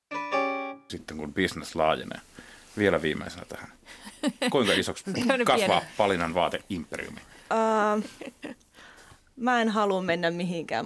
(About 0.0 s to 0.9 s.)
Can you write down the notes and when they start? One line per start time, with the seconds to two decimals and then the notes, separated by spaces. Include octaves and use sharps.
0.11 D4 B4
0.32 C#4 G4 G#4 C#5 D5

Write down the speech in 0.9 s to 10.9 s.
sitten, kun business laajenee? Vielä viimeisenä tähän. Kuinka isoksi kasvaa Palinan vaateimperiumi? Uh, mä en halua mennä mihinkään.